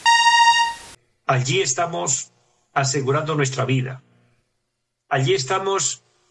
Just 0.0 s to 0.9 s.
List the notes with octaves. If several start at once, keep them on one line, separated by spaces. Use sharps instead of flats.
A#5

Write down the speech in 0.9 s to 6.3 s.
Allí estamos asegurando nuestra vida. Allí estamos